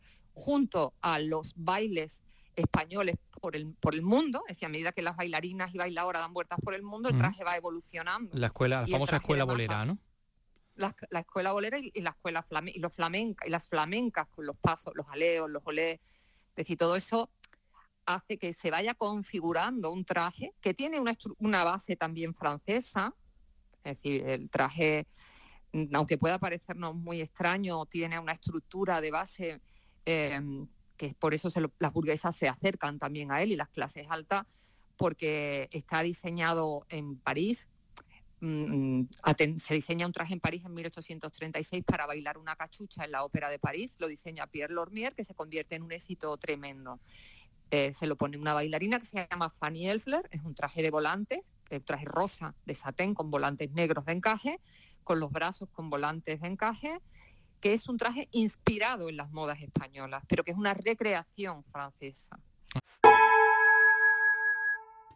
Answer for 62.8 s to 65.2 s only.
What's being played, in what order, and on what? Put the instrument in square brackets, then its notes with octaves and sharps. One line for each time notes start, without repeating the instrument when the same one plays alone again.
[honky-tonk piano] A4 G#5 B5 [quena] G#6